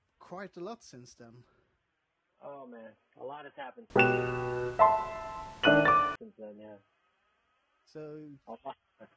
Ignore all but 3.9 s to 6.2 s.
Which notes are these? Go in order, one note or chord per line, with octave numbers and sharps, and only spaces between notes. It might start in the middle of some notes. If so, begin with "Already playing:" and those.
B2 G4 F#6 E7
E5 A5 C6
D#3 D4 E5 F#6 D#7 F#7
D6 A6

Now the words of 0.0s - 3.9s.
quite a lot since then. Oh man, a lot has happened